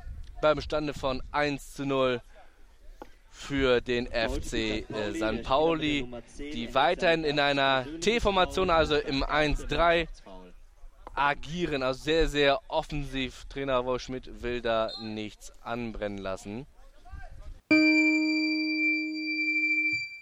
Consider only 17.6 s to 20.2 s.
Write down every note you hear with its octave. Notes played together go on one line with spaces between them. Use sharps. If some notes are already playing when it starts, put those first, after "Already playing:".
D#4 D7